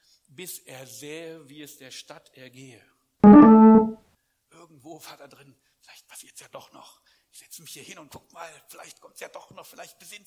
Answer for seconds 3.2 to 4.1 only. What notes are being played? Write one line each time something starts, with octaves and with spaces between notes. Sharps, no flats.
G#3
D4
A3